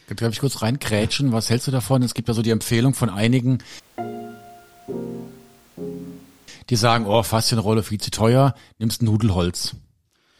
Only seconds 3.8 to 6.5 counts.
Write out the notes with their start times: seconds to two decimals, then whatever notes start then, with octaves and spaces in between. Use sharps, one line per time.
3.98 A#2 G#3 F5
4.88 C2 C3 F3 A#3
5.77 F2 C#3 G#3